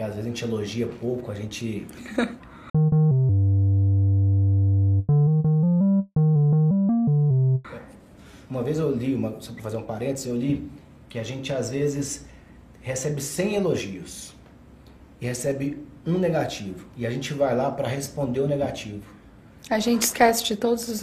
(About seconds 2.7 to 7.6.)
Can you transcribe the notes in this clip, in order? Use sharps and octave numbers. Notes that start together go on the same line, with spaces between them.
D#3
D#3
C3
G2
D3
D#3
D#3
F3
G3
D#3
D3
D#3
G3
A#3
D3
C3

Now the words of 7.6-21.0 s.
Uma vez eu li, uma, só para fazer um parênteses, eu li que a gente às vezes recebe 100 elogios e recebe um negativo. E a gente vai lá para responder o negativo. A gente esquece de todos os